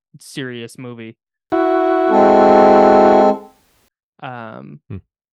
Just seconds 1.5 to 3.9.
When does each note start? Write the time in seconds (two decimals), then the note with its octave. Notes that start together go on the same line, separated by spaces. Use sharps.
1.52 E4 F#4
2.10 G#3 C4 A4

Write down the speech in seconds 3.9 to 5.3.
Um Hmm.